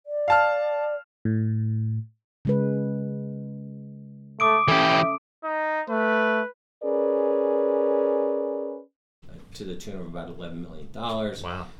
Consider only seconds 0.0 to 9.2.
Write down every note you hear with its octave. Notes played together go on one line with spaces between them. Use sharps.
D5
F5 A5 F6
A2
C#3 G#3 B4
A3 D6 D#6 D7
E3 C#4 G4 A4 E5
D#4
A3 B4
C#4 G#4 A#4 B4 D5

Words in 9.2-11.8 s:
to the tune of about eleven million dollars. Wow.